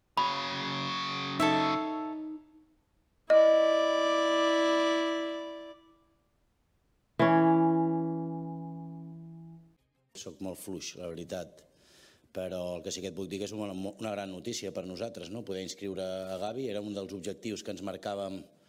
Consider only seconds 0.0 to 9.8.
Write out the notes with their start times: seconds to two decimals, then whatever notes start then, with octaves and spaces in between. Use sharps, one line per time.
0.17 C#3 F#3 B5
1.40 D#4 A4 C#5 E5
3.30 E4 D5 D#5
7.19 E3 C#4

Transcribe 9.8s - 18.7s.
Soc molt fluix, la veritat, però el que sí que et puc dir que és una, una gran notícia per nosaltres, no? poder inscriure a Gavi era un dels objectius que ens marcàvem